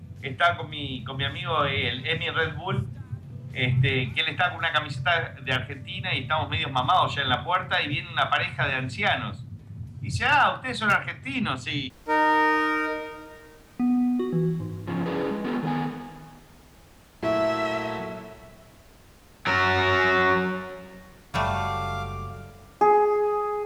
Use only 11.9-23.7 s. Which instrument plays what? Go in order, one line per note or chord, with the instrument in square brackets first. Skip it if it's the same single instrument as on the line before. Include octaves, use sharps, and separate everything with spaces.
[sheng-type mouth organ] D#4 A#4
[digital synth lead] B3
F#4
E3
G#2
[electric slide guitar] F#2 C#3 F3
C#4 D4 E4 G#4 B4
G#3
B3 C4 F4 G4 A4
D#3 B3 G#5
[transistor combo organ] A#2 F#3 A3 [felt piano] E4 [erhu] E5
[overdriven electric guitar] F#3 A#4
[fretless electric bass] F#1 [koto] F#3 G3 A3 [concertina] F5 D6
[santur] G#4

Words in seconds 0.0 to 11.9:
estaba con mi, con mi amigo el Emi Red Bull, este, que él estaba con una camiseta de Argentina y estamos medio mamados ya en la puerta y viene una pareja de ancianos. Y dice, ah, ustedes son argentinos, sí.